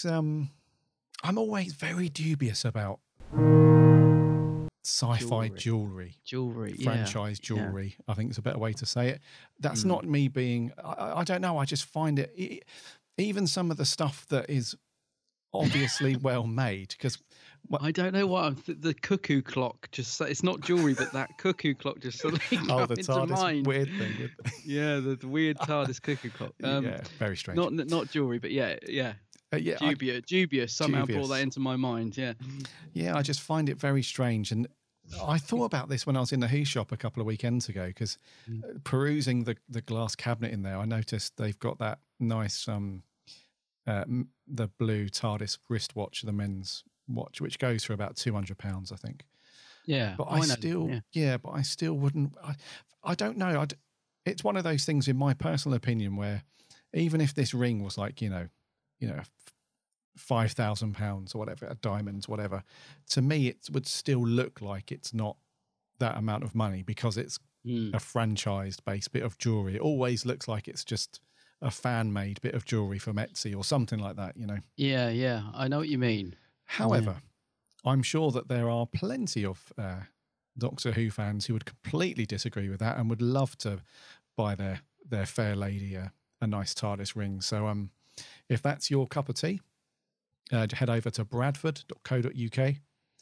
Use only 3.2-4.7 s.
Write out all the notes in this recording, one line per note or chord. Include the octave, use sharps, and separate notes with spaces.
A#2 D#3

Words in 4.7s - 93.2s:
sci-fi jewelry, Jewelry, yeah. franchise Yeah. jewelry. I think it's a better way to say it. That's Mm. not me being. I, I don't know. I just find it. Even some of the stuff that is obviously well made, because I don't know what I'm th- the cuckoo clock just it's not jewelry, but that cuckoo clock just suddenly oh, the into TARDIS mind. weird thing. Yeah, the, the weird TARDIS cuckoo clock. Um, yeah, very strange. Not not jewelry, but yeah, yeah. Uh, yeah, I- dubious, dubious. Somehow Dubious. brought that into my mind. Yeah, Yeah, I just find it very strange. And I thought about this when I was in the Who shop a couple of weekends ago because perusing the, the glass cabinet in there, I noticed they've got that nice, um, uh, the blue TARDIS wristwatch, the men's watch, which goes for about £200, I think. yeah. But Oh, I, still, Yeah. yeah. but I still wouldn't. I, I don't know. I'd, it's one of those things, in my personal opinion, where even if this ring was like you know, you know, five thousand pounds or whatever, diamonds, whatever, to me it would still look like it's not that amount of money because it's Hmm. a franchised based bit of jewelry. It always looks like it's just a fan made bit of jewelry from Etsy or something like that. You know. yeah, yeah. I know what you mean. However, I'm sure that there are plenty of uh, Doctor Who fans who would completely disagree with that and would love to buy their their fair lady a, a nice TARDIS ring. So, um, if that's your cup of tea, uh, head over to bradford.co.uk